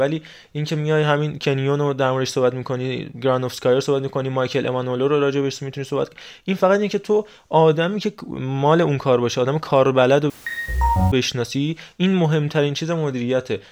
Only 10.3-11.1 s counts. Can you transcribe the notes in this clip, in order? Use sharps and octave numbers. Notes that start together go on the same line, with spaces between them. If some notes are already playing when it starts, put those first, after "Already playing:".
A#6
B1
A#5
F#2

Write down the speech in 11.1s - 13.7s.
بشناسی این مهمترین چیز مدیریته.